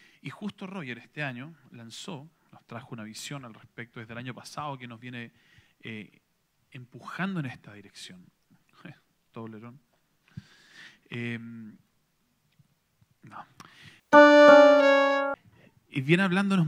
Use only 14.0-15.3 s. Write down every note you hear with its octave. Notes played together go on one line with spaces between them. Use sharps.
D4 D5
C#4
C#5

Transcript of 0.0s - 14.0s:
Y justo Roger este año lanzó, nos trajo una visión al respecto desde el año pasado que nos viene eh, empujando en esta dirección. Toblerón. Em, no.